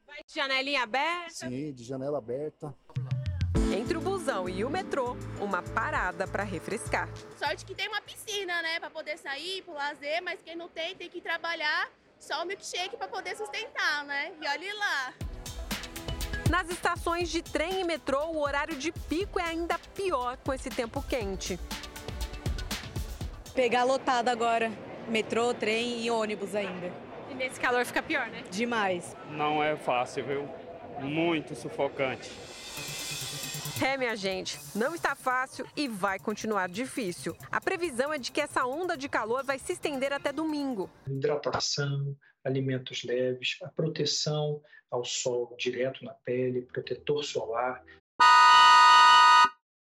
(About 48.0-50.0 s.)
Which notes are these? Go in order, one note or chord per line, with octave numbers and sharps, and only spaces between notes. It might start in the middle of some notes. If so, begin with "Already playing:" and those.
A#5 B5 D#6 F#6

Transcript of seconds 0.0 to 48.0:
Vai de janelinha aberta? Sim, de janela aberta. Entre o busão e o metrô, uma parada para refrescar. Sorte que tem uma piscina, né, para poder sair, pro lazer, mas quem não tem, tem que trabalhar só o milkshake para poder sustentar, né? E olhe lá. Nas estações de trem e metrô, o horário de pico é ainda pior com esse tempo quente. Pegar lotado agora. Metrô, trem e ônibus ainda. E nesse calor fica pior, né? Demais. Não é fácil, viu? Muito sufocante. É, minha gente, não está fácil e vai continuar difícil. A previsão é de que essa onda de calor vai se estender até domingo. Hidratação, alimentos leves, a proteção ao sol direto na pele, protetor solar,